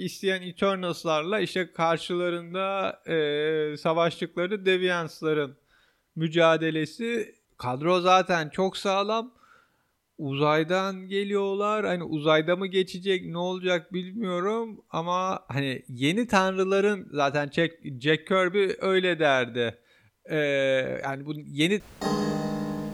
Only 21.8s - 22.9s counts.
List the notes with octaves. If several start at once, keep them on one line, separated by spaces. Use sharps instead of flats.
G2 D#3 G#3 D#5